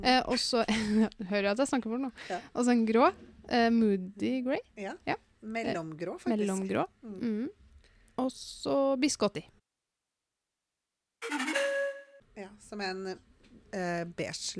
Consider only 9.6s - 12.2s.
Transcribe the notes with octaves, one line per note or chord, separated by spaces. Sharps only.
A#4
D4
C4
D#4
C#5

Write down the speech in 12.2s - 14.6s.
Ja, som er en eh, beige.